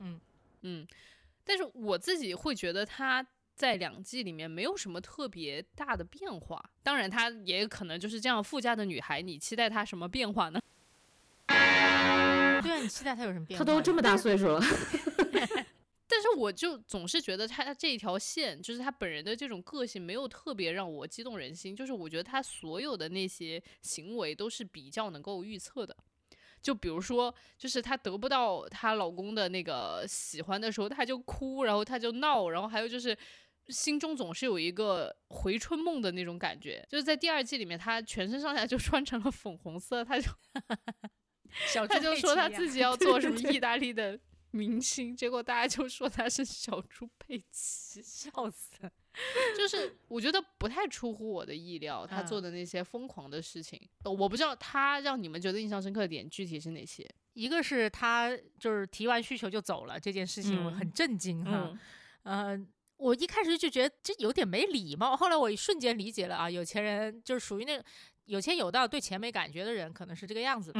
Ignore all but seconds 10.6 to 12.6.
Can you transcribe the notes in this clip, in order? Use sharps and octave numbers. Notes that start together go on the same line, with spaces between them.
C#4 A#4